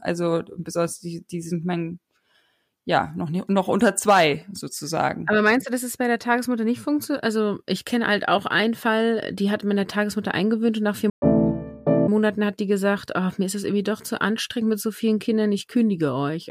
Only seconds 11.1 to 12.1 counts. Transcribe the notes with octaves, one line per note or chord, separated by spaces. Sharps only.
D2 C3 E3 A3 D5
C3 E3 A3 D5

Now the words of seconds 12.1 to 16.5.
Monaten hat die gesagt, oh, mir ist das irgendwie doch zu anstrengend mit so vielen Kindern, ich kündige euch.